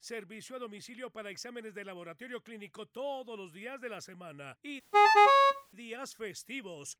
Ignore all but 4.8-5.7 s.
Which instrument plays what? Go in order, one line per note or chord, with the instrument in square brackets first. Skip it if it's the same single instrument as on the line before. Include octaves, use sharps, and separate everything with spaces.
[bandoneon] G#4
A5
G#4
C#5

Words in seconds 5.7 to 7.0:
días festivos.